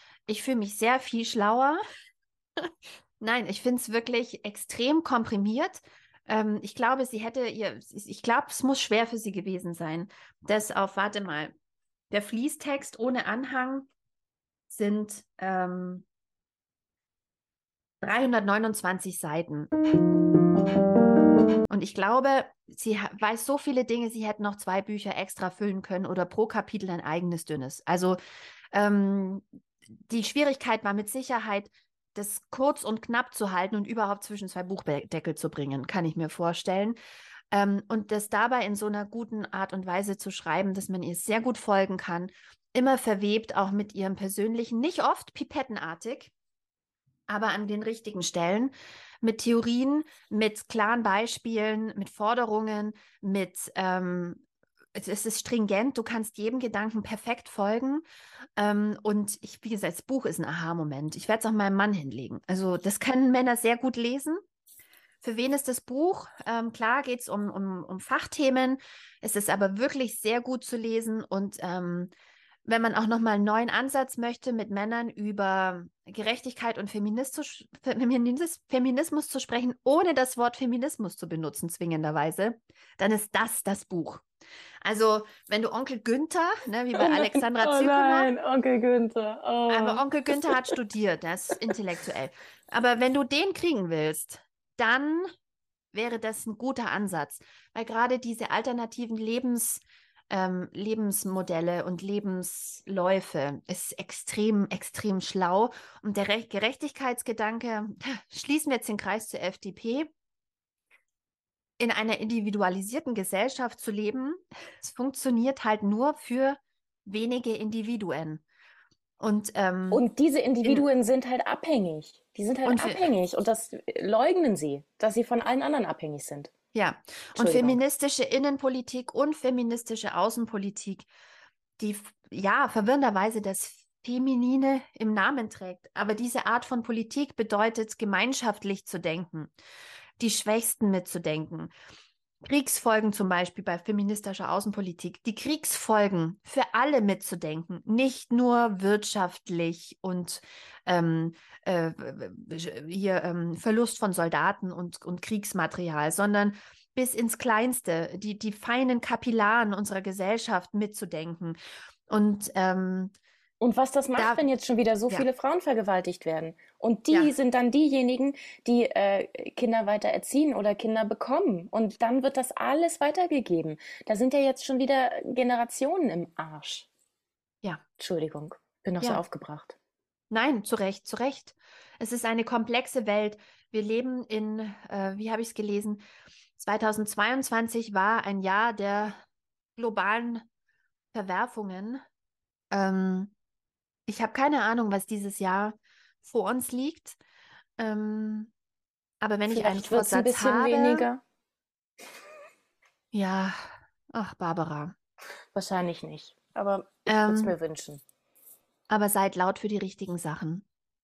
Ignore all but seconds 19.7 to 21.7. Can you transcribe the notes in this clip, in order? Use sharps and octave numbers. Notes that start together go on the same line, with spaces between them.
D#4
F3
D#4
F3
G3
G3
A#3
D#4
A3